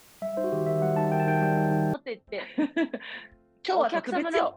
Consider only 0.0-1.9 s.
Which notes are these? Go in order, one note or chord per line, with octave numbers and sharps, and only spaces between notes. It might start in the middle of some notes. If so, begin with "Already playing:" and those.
G3 E5
D#4 C5
F#4
D#3 G4
D#3 E5
G3 F#5
D#4 A5
D#3 G5
A5
D#3 G5
G3
D#4
D#3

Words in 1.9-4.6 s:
って言って、今日はお客様の特別よ。